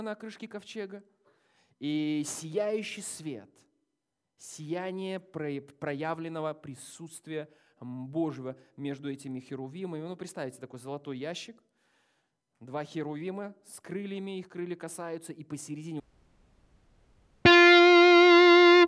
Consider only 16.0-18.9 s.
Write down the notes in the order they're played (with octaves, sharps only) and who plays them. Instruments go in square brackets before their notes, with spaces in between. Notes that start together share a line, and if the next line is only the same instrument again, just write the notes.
[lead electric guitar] F4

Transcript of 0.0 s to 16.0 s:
на крышке ковчега, и сияющий свет сияние проявленного присутствия Божьего между этими херувимами. Ну, представьте, такой золотой ящик, два херувима с крыльями, их крылья касаются, и посередине